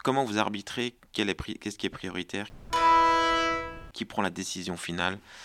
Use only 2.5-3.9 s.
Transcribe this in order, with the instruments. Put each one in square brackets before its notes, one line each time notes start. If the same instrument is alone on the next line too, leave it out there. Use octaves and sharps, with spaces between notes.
[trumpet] E4 [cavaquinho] B4 D#5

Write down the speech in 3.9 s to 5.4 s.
Qui prend la décision finale